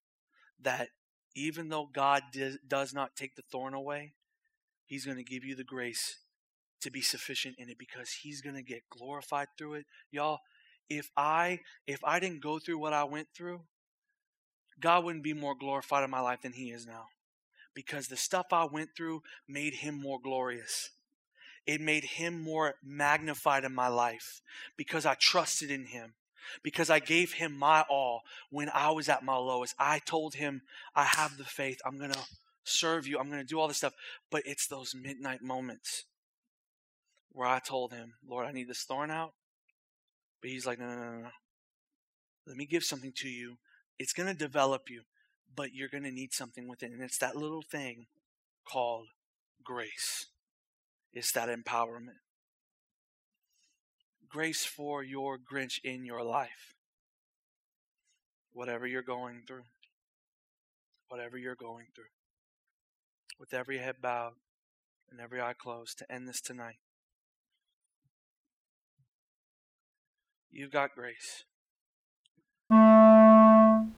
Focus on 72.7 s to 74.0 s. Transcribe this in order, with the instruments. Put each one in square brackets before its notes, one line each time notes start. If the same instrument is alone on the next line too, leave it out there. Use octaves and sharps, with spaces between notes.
[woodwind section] A3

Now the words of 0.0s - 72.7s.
that even though God does not take the thorn away, He's going to give you the grace to be sufficient in it because He's going to get glorified through it. Y'all, if I if I didn't go through what I went through, God wouldn't be more glorified in my life than He is now. Because the stuff I went through made Him more glorious. It made Him more magnified in my life because I trusted in Him because I gave him my all when I was at my lowest. I told him, I have the faith. I'm going to serve you. I'm going to do all this stuff. But it's those midnight moments where I told him, Lord, I need this thorn out. But he's like, no, no, no, no. Let me give something to you. It's going to develop you, but you're going to need something with it. And it's that little thing called grace. It's that empowerment grace for your Grinch in your life. Whatever you're going through. Whatever you're going through. With every head bowed and every eye closed to end this tonight. You've got grace.